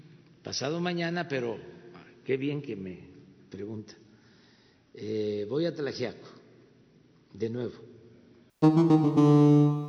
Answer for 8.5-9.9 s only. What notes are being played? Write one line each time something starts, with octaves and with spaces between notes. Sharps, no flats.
D#3
E3
D#3
D3
D3